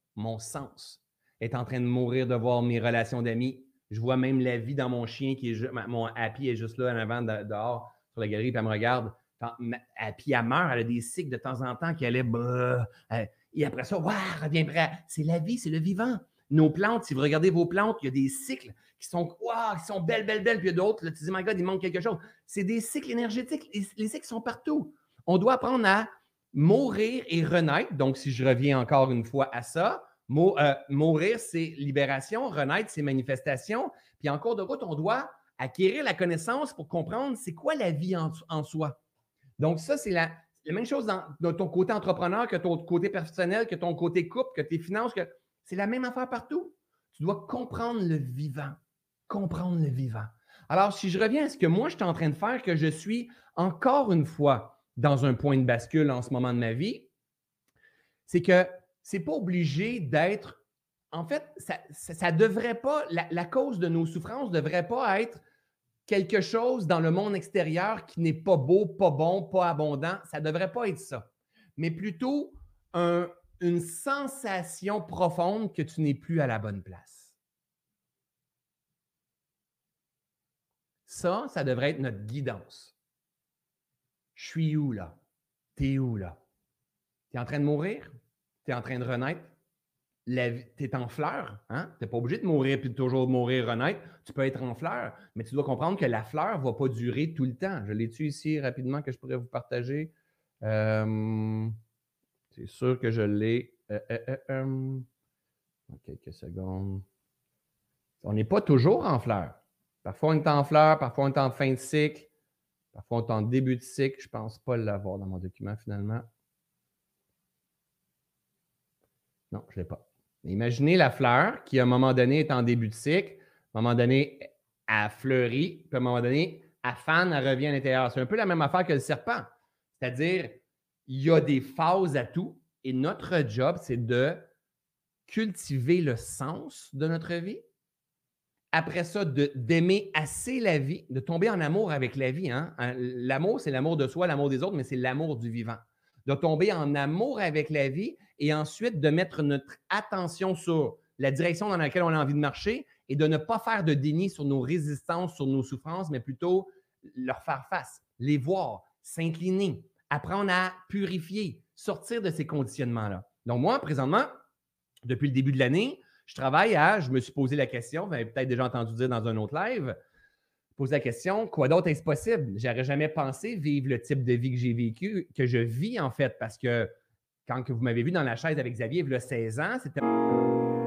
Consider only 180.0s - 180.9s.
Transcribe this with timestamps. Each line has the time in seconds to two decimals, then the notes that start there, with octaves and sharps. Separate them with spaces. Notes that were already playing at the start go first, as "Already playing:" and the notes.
Already playing: B2 A#3 C#4 E4 G#4
180.29 B2